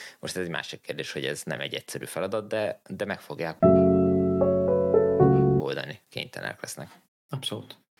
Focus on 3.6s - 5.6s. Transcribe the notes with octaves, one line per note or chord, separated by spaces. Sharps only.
F#2 C#3 F#3 A3 E5
C#5
B4
A4
C#2 C#3 F#3 A3 F#4